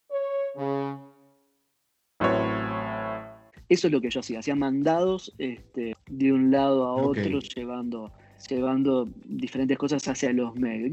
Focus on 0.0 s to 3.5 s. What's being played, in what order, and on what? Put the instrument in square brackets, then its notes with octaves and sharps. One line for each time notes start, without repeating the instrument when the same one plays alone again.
[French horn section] C#5
C#3
[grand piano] A1 A2 F#3 C4 B4 C#5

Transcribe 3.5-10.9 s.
eso es lo que yo hacía, hacía mandados este, de un lado a otro llevando llevando diferentes cosas hacia los medios.